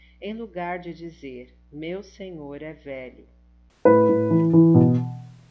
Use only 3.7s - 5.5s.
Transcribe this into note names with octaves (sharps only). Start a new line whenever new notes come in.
A2 B4
A2
E3
E3
B2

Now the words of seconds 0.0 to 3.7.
Em lugar de dizer: Meu senhor é velho.